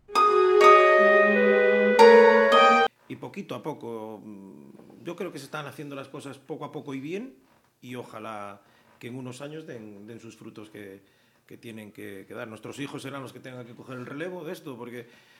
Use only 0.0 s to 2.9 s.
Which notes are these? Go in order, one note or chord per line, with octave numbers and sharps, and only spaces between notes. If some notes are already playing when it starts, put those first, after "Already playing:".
F#4 G#4 D#6
C#5 D#5 D#6
G#3 G4
B4
A3 A#4 B4 C#5 A#5
A#3 D#5 G5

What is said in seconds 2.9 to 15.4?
y poquito a poco. mm, Yo creo que se están haciendo las cosas poco a poco y bien y ojalá que en unos años den, den sus frutos que, que tienen que, que dar. Nuestros hijos serán los que tengan que coger el relevo de esto porque